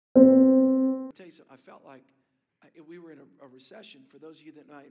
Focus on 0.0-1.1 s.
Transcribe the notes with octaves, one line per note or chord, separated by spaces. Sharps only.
C4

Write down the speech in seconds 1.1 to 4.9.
tell you something. I felt like I, we were in a, a, recession. For those of you that might